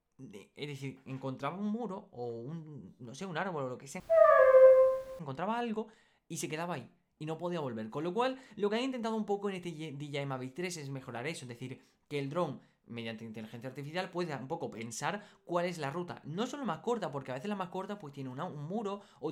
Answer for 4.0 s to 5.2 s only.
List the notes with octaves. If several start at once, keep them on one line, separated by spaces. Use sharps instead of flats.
E5
D#5
D5
C#5
C5
C5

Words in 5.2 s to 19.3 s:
encontraba algo y se quedaba ahí y no podía volver. Con lo cual, lo que han intentado un poco en este DJI Mavic 3 es mejorar eso, es decir, que el dron mediante inteligencia artificial puede un poco pensar cuál es la ruta. No solo más corta, porque a veces la más corta pues tiene un muro o